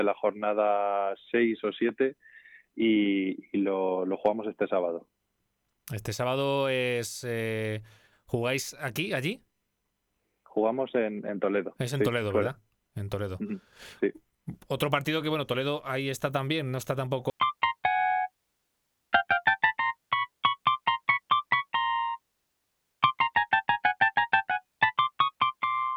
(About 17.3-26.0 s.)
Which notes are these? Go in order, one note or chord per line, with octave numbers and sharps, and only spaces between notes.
C6 D6
A#5 C6
F#5 G#5
F5 G5
F5 G5
G5 A5
A5 B5
A#5 C6
B5 C#6
B5 C#6
C6 D6
A#5 C6
B5 C#6
C6 D6
B5 C#6
A#5 C6
C6 D6
A#5 C6
G#5 A#5
G5 A5
G#5 A#5
F#5 G#5
G5 A5
G#5 A#5
G5 A5
F#5 G#5
A5 B5
C6 D6
C#6 D#6
C6 D6
C6 D6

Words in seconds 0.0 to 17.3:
la jornada 6 o 7, y, lo, lo, jugamos este sábado. Este sábado es... ¿Jugáis aquí, allí? Jugamos en, en Toledo. Es en Toledo, ¿verdad? En Toledo. Sí. Otro partido que, bueno, Toledo ahí está también, no está tampoco